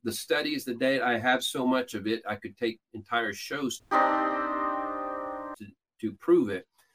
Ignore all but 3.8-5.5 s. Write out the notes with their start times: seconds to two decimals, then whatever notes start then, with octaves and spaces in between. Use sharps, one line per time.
3.91 C4 D4 D#4 G4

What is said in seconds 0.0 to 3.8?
The studies the data i have so much of it i could take entire shows